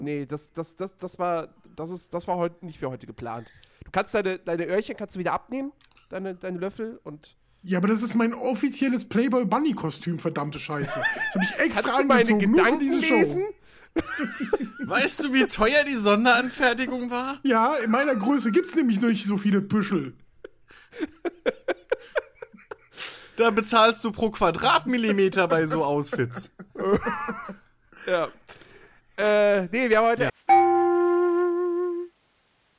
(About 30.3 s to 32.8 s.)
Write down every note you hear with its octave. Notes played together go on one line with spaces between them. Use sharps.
F4 G5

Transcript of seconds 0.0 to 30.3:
Nee, das, das, das, das war, das ist, das war heute nicht für heute geplant. Du kannst deine, deine Öhrchen kannst du wieder abnehmen, deine, deine Löffel und Ja, aber das ist mein offizielles Playboy Bunny Kostüm, verdammte Scheiße. Hab ich extra kannst du meine Gedanken diese Show. lesen? weißt du, wie teuer die Sonderanfertigung war? Ja, in meiner Größe gibt's nämlich nicht so viele Büschel. Da bezahlst du pro Quadratmillimeter bei so Outfits. Ja. Äh, nee, wir haben heute Ja.